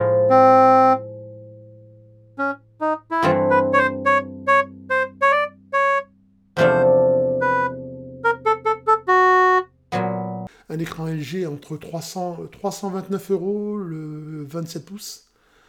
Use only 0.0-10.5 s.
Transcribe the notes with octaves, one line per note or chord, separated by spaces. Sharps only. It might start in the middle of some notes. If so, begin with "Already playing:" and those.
Already playing: A2 F3 G#3
C4
C#4
D#4
E4
G2 E3 A3 C4 F4
B4
C#5
C5
C#5
C#5
C5
C#5
D5
C#5
E2 C3 F3 A3 D4 C5
B4
A#4
A4
A4
A4
F#4
A#2 F#3 B3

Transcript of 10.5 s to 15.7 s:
un écran LG entre 300, 329 euros le 27 pouces